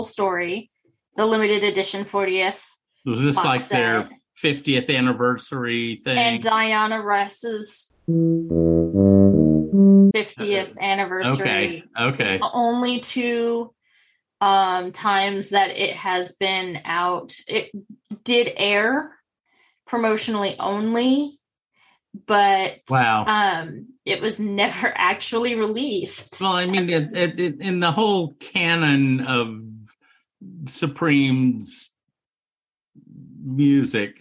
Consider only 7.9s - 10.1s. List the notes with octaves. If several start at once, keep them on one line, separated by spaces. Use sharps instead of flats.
E3
E2
G2
D#2
G3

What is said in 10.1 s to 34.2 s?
50th anniversary okay, okay. It's the only two um times that it has been out it did air promotionally only but Wow. um it was never actually released Well, I mean, it, it, it, in the whole canon of Supreme's music,